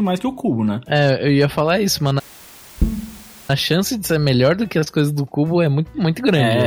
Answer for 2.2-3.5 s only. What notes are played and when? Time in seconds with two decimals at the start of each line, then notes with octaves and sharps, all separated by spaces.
2.82 A3